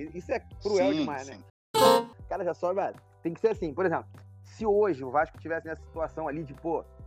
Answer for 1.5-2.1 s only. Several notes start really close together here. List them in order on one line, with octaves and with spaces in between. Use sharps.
A4 G#4 C4 A#3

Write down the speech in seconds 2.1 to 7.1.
O cara já sobe, tem que ser assim, por exemplo se hoje o Vasco tivesse nessa situação ali de, pô,